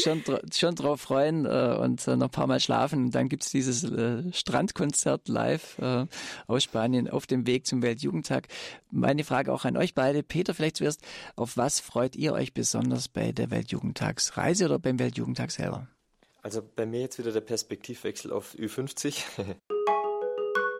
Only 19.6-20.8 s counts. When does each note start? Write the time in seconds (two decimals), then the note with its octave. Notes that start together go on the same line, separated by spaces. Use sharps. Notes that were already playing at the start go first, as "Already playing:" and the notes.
19.70 G#4
19.87 E5 G#5 C#6
20.04 G#4
20.22 B4
20.38 G#4
20.55 B4 C#6 F#6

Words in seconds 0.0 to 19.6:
schon, schon drauf freuen äh, und äh, noch ein paar Mal schlafen. Und dann gibt's dieses äh, Strandkonzert live äh, aus Spanien auf dem Weg zum Weltjugendtag. Meine Frage auch an euch beide. Peter, vielleicht zuerst, auf was freut ihr euch besonders bei der Weltjugendtagsreise oder beim Weltjugendtag selber? Also bei mir jetzt wieder der Perspektivwechsel auf Ü50.